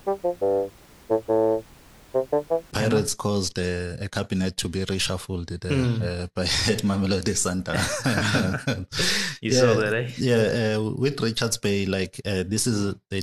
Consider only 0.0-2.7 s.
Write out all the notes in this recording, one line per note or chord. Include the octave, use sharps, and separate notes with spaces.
G3
F3
G2
A2
A2
C3
D3
E3